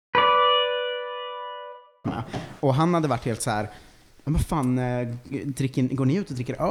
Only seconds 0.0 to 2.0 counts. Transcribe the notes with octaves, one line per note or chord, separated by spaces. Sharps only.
B4 D5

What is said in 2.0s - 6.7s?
med. Och han hade varit helt så här. "Ja, vad fan, eh, dricker, går ni ut och dricker